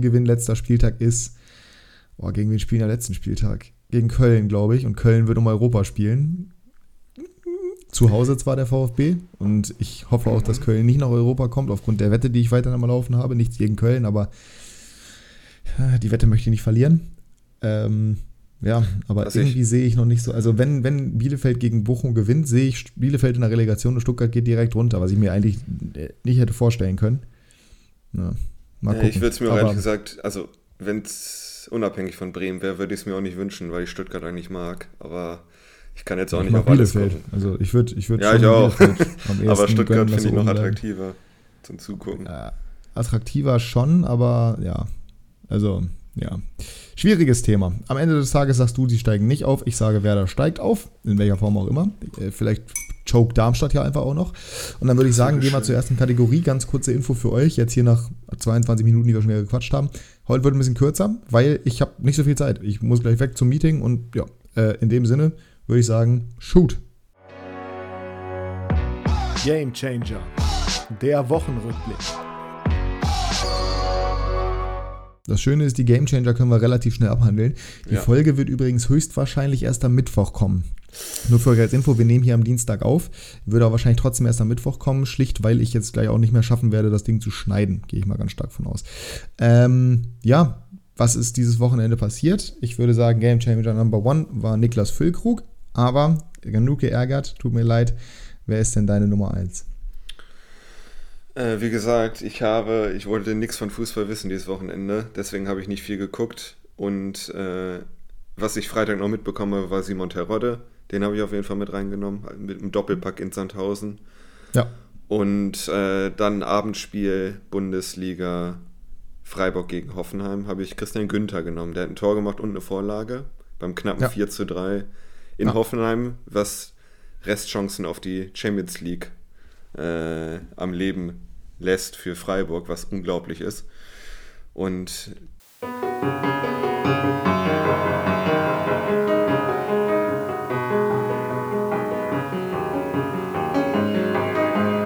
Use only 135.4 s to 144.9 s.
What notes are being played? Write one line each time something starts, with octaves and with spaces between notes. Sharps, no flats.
B3
F#4
C#3
C#3
B3
F#4
C#3
C#3
F#2
D#3
F#1
F#1
F#2
D#3
F#1
F#1
G#3
D#4
C#3
F#4
G#3
D#4
C#3
F#4
B2
G#3
B1
B3
B2
G#3
B1
B3
C#3
F#3
D#2
C#4
C#3
F#3
D#2
C#4
G#2
F#3
G#1
D#4
G#2